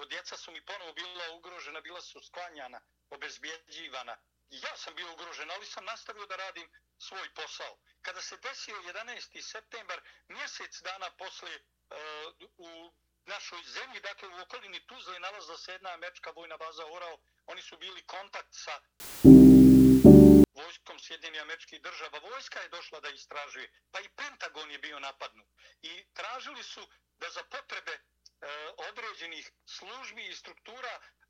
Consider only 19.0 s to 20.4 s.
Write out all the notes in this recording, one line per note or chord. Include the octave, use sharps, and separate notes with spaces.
C2 C3 D#3 G3
D2 D3 G3 D4